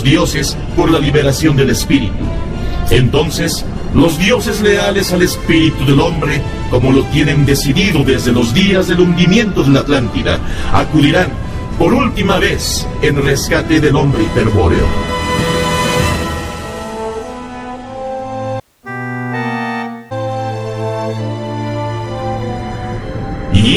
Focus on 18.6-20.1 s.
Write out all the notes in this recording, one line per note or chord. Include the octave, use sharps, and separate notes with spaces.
B2 G4
A#3 A#4 D#5 F#5 G5 A5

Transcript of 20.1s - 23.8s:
Y